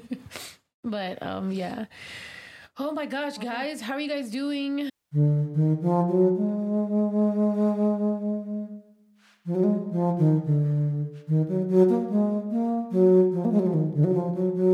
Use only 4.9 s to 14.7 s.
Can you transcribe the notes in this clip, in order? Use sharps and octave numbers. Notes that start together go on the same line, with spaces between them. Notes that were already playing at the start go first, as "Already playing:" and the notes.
D3
D#3
F3
F#3
G#3
F3
F#3
G#3
F3
D#3
D3
D#3
F#3
F#3
A#3
G#3
A#3
F#3
F3
A#3
G#3
F#3
F3
D#3
D3
F#3
F3
F#3
F#3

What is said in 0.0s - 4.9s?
but um yeah. Oh my gosh guys how are you guys doing?